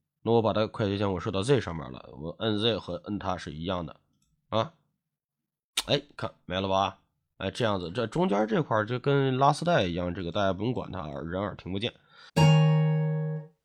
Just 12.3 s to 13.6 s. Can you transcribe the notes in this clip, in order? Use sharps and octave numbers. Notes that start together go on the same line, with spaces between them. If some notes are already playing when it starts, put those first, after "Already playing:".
D#3 C#5 G#5 A#5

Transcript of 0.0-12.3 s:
那我把它快捷键我设到 Z 上面了，我摁 Z 和摁它是一样的 啊。哎，看没了吧？哎，这样子，这中间这块就跟拉丝带一样，这个大家不用管它，人耳听不见。